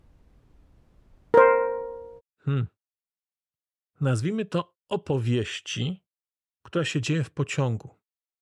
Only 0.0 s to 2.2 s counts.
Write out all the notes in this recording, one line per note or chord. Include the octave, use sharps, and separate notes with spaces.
A#4 C5